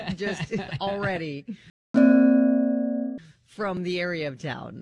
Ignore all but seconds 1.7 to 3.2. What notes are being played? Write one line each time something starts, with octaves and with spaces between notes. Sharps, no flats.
A#3 C4 D5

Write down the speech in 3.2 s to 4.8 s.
from the area of town.